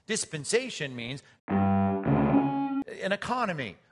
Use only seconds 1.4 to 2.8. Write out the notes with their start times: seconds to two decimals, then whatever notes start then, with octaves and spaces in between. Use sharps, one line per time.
1.51 G2
2.06 D2 C#3
2.33 C#4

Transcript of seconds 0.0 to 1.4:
Dispensation means